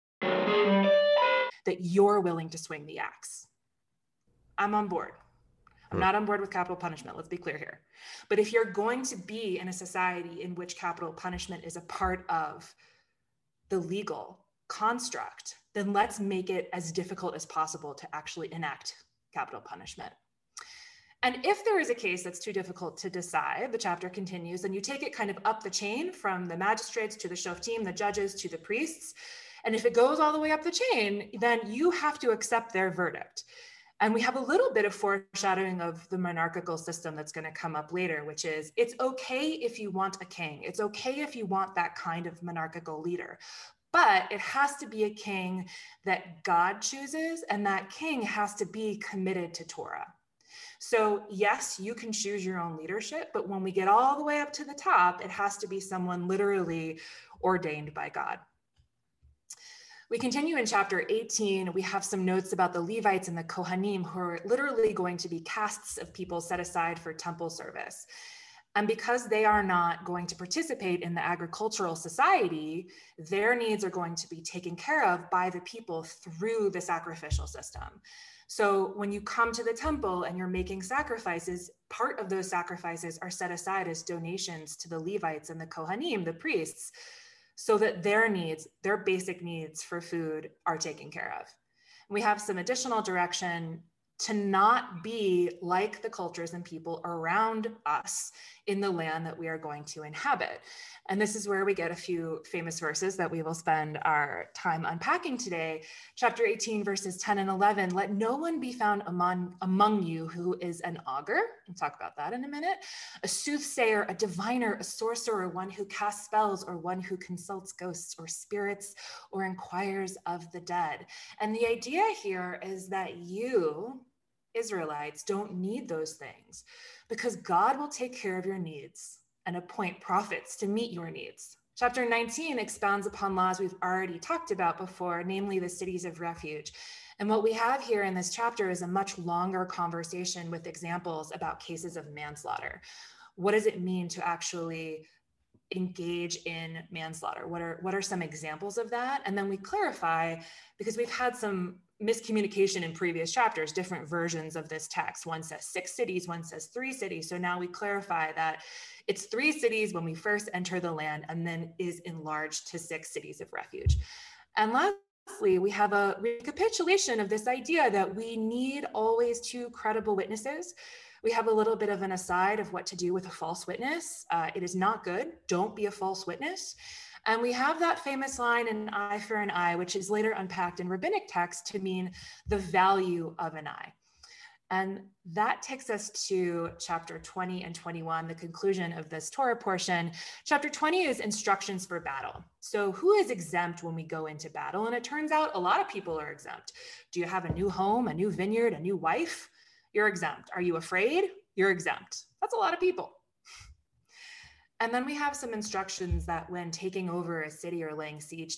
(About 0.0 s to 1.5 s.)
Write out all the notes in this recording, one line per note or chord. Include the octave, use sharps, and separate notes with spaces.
D#3 F#3
A#3 G#4
G3
D5
C5 B5